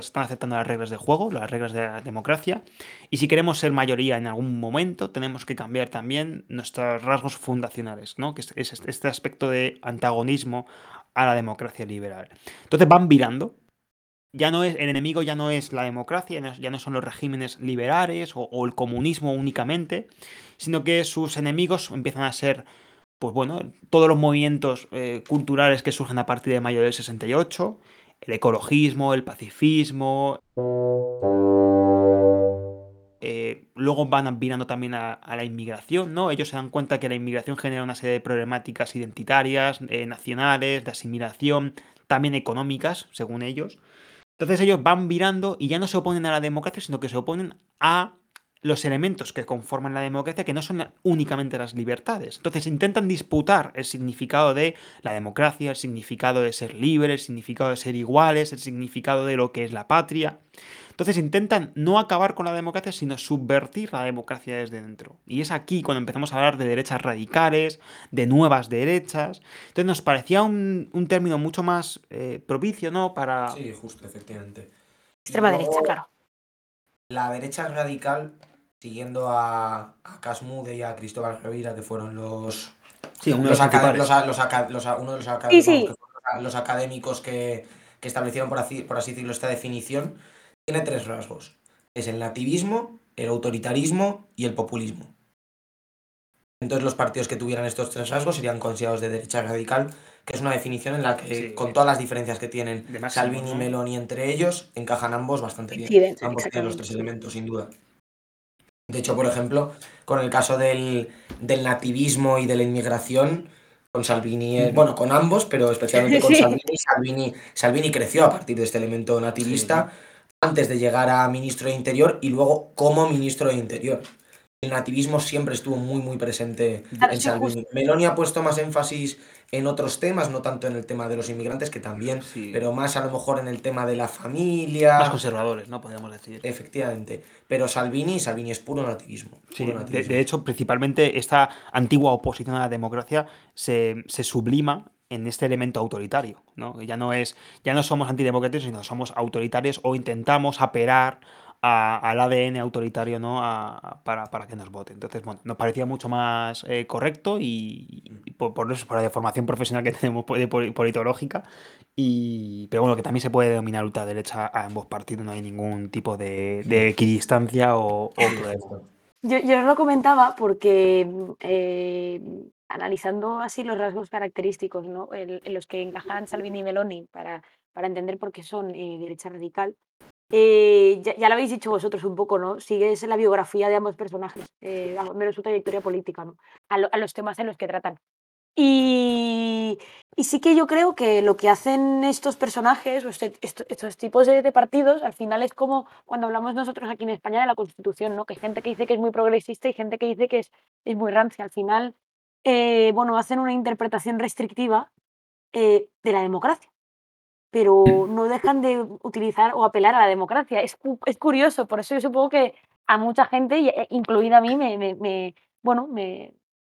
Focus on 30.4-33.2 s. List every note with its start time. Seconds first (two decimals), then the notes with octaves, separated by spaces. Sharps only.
30.58 B2
31.22 G2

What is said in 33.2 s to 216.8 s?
eh, luego van virando también a, la inmigración, ¿no? Ellos se dan cuenta que la inmigración genera una serie de problemáticas identitarias, eh, nacionales, de asimilación, también económicas, según ellos. Entonces ellos van virando y ya no se oponen a la democracia, sino que se oponen a los elementos que conforman la democracia que no son únicamente las libertades. Entonces intentan disputar el significado de la democracia, el significado de ser libre, el significado de ser iguales, el significado de lo que es la patria. Entonces intentan no acabar con la democracia, sino subvertir la democracia desde dentro. Y es aquí cuando empezamos a hablar de derechas radicales, de nuevas derechas. Entonces nos parecía un, término mucho más eh, propicio, ¿no? Para... Sí, justo, efectivamente. Extrema derecha, claro. La derecha radical siguiendo a, a Casmude y a Cristóbal Revira, que fueron los, sí, uno, los, uno de los académicos, los académicos que, que establecieron, por así, por así decirlo, esta definición, tiene tres rasgos. Es el nativismo, el autoritarismo y el populismo. Entonces los partidos que tuvieran estos tres rasgos serían considerados de derecha radical, que es una definición en la que, con todas las diferencias que tienen Salvini y Meloni entre ellos, encajan ambos bastante bien. ambos tienen los tres elementos, sin duda. De hecho, por ejemplo, con el caso del, nativismo y de la inmigración, con Salvini, eh, bueno, con ambos, pero especialmente con Salvini, Salvini, creció a partir de este elemento nativista antes de llegar a ministro de Interior y luego como ministro de Interior. El nativismo siempre estuvo muy, muy presente Claro, en sí, Salvini. Meloni ha puesto más énfasis en otros temas, no tanto en el tema de los inmigrantes, que también, Sí. pero más a lo mejor en el tema de la familia. Más conservadores, ¿no? Podríamos decir. Efectivamente. Pero Salvini, Salvini es puro nativismo. Sí, de, hecho, principalmente esta antigua oposición a la democracia se, se sublima en este elemento autoritario, ¿no? Ya no es, ya no somos antidemocráticos, sino somos autoritarios o intentamos apelar a- al ADN autoritario, ¿no? A- para, para que nos voten. Entonces, bueno, nos parecía mucho más eh, correcto y, y por, por eso, por la deformación profesional que tenemos politológica. Y, pero bueno, que también se puede denominar ultraderecha a ambos partidos, no hay ningún tipo de, de equidistancia o, o prueba. Yo, yo os lo comentaba porque eh, analizando así los rasgos característicos ¿no? en, en los que encajan Salvini y Meloni para, para entender por qué son eh, derecha radical, eh, ya, ya lo habéis dicho vosotros un poco, ¿no? Sigues la biografía de ambos personajes, eh, menos su trayectoria política, ¿no? A, lo- a los temas en los que tratan. Y, y sí que yo creo que lo que hacen estos personajes o este- esto- estos tipos de, de partidos, al final es como cuando hablamos nosotros aquí en España de la Constitución, ¿no? Que hay gente que dice que es muy progresista y gente que dice que es, es muy rancia. Al final, eh, bueno, hacen una interpretación restrictiva eh, de la democracia, pero no dejan de utilizar o apelar a la democracia. Es, es curioso, por eso yo supongo que a mucha gente, y- e- incluida a mí, me, me- me- bueno, me,